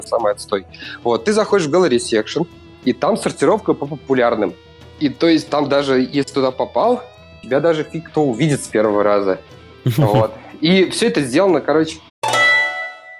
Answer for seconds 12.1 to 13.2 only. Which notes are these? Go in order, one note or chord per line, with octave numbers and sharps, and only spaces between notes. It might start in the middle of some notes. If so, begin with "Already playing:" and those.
E5 F#5 A5